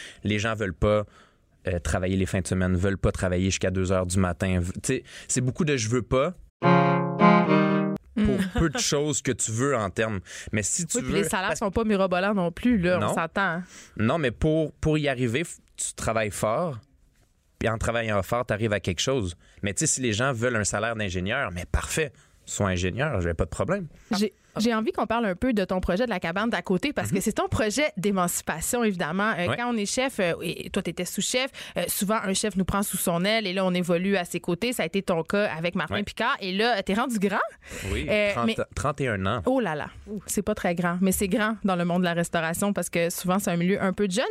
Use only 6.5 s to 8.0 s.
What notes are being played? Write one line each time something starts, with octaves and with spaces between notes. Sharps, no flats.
C#3 F3
F3 G#3
D#3 G3